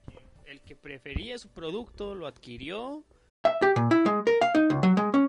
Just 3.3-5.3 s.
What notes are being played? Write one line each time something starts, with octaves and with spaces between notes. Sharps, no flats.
E5
G4
A#2
E4
G#3
A#4
F5
D#4
C#2
F#3
G#3
C#4